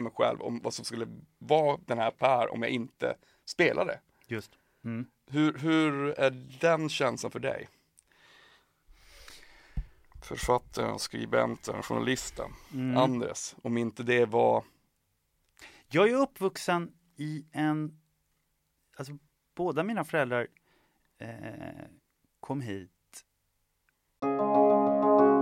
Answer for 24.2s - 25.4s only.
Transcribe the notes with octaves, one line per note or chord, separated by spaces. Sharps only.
C#3 G#4
G#3
C#3
G#3
C#3
G#3
C#3 F#4